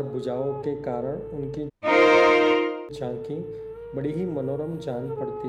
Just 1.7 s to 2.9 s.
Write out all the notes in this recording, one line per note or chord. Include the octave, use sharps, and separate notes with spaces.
D#4 F4 A#4 C5